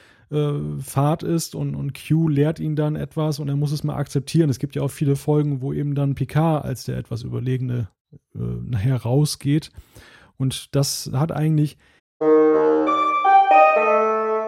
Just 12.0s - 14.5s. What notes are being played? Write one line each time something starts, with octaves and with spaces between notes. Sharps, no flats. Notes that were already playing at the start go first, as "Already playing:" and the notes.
D#3
D#2
D6
G5
D#5
A3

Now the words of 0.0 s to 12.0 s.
äh, Pfad ist und, und Q lehrt ihn dann etwas und er muss es mal akzeptieren. Es gibt ja auch viele Folgen, wo eben dann Picard als der etwas Überlegene äh, nachher rausgeht. Und das hat eigentlich